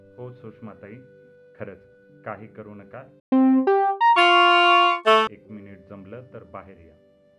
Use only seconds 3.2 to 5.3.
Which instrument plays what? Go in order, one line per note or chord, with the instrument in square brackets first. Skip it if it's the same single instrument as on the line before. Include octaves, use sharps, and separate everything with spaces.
[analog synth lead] C4
G4
A#5
[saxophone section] F4 [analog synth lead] C#6
[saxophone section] A3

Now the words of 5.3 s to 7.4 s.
एक मिनिट जमलं तर बाहेर या.